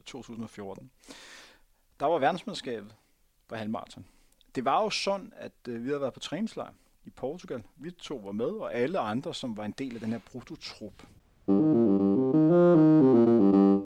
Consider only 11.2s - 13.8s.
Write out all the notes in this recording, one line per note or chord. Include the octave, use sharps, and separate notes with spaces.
G2
D#3
A#2
G2
G2
C3
D#3
F3
D#3
C3
A#2
A#2
G2
G2